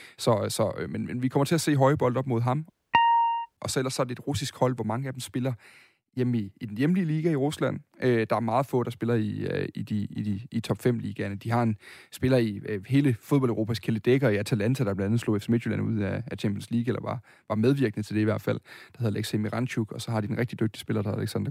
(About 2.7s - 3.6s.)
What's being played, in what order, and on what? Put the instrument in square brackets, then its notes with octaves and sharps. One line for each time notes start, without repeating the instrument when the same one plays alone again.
[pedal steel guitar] A#5